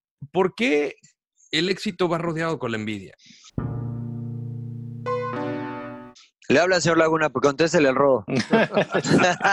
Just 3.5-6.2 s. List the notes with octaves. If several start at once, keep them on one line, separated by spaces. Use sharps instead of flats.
A#2 D3 A#3
B4 C6
B2 D4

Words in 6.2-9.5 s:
Le habla al señor Laguna, pues contéstele el robo.